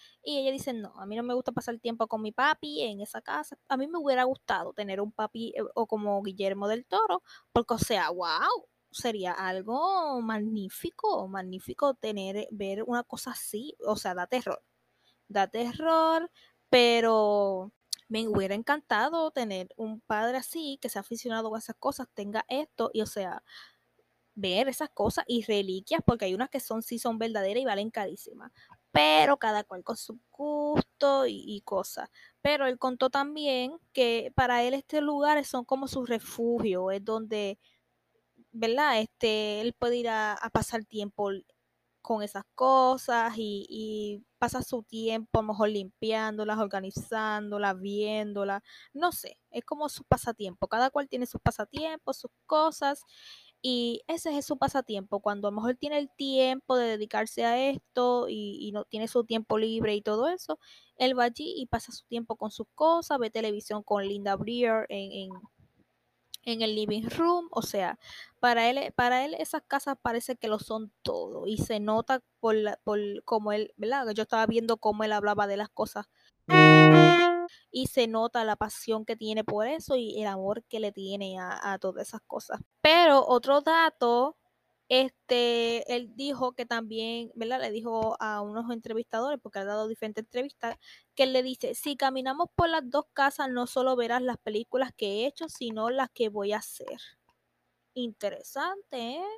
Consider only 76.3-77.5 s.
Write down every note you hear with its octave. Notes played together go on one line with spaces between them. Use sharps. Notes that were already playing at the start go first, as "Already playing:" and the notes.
D#3 F#4
F4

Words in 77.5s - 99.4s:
y se nota la pasión que tiene por eso y el amor que le tiene a, a todas esas cosas. Pero otro dato este, él dijo que también, ¿verdad? Le dijo a unos entrevistadores, porque ha dado diferentes entrevistas, que él le dice, si caminamos por las dos casas, no solo verás las películas que he hecho, sino las que voy a hacer. Interesante, ¿eh?